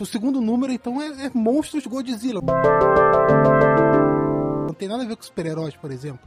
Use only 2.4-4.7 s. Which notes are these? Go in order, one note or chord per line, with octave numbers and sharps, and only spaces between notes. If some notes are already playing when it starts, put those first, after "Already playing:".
Already playing: C3 E3 C4
C5 E5
A4 D5
G4 C5
A4 D5
C5 E5
D3 A3 C4 A4 D5
C5 E5
A4 D5
E4 A4
D4 G4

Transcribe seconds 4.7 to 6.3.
Não tem nada a ver com super-heróis, por exemplo.